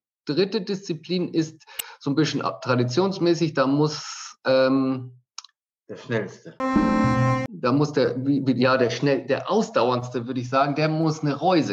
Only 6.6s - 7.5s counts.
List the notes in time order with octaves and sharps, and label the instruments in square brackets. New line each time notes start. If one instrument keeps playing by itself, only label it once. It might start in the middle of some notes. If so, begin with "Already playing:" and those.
Already playing: [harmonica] C4
[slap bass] F#3 A3 D4
B2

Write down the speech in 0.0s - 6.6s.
dritte Disziplin ist so ein bisschen traditionsmäßig. Da muss, ähm, Der schnellste.